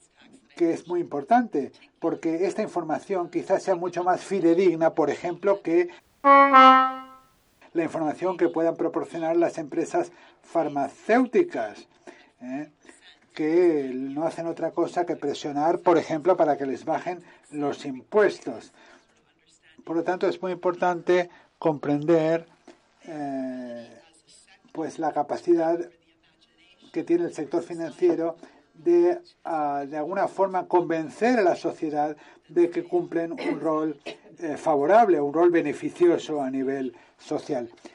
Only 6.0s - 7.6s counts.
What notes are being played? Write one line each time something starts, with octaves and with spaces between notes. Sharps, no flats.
C#4
C4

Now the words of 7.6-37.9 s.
la información que puedan proporcionar las empresas farmacéuticas, ¿eh? que no hacen otra cosa que presionar, por ejemplo, para que les bajen los impuestos. Por lo tanto, es muy importante comprender eh, pues la capacidad que tiene el sector financiero de, ah, de alguna forma, convencer a la sociedad de que cumplen un rol eh, favorable, un rol beneficioso a nivel social.